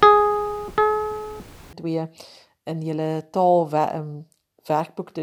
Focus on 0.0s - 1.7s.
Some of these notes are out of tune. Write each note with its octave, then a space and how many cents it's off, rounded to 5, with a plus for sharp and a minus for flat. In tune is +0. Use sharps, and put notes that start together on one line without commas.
G#4 +0
G#4 +45